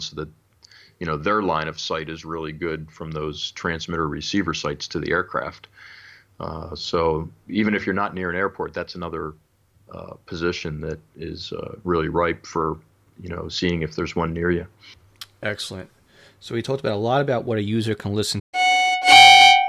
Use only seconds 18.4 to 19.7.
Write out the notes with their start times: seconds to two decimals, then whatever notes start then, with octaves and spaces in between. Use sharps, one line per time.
18.56 F#5
19.04 F#5 G5